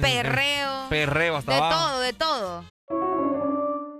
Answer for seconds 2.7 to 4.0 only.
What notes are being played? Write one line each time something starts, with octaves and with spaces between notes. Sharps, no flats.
E4 C#5
F#4
E4
C#4
D4
D4 D5
C#4
D4